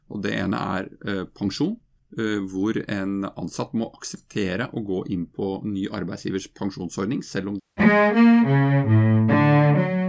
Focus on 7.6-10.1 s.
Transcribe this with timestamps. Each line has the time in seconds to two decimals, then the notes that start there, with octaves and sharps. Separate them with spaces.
7.78 G#3
8.13 A#3
8.46 C#3
8.87 A2
9.29 D3
9.77 F#3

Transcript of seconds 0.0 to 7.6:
og Det ene er eh, pensjon, eh, hvor en ansatt må akseptere å gå inn på ny arbeidsgivers pensjonsordning, selv om